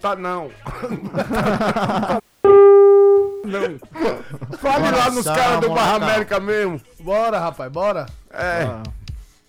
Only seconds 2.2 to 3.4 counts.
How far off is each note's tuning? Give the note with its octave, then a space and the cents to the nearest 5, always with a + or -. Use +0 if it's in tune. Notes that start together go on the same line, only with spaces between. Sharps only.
G4 +35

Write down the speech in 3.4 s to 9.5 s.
não. Fale lá nos caras do Barra. América mesmo. Bora, rapaz, bora. É.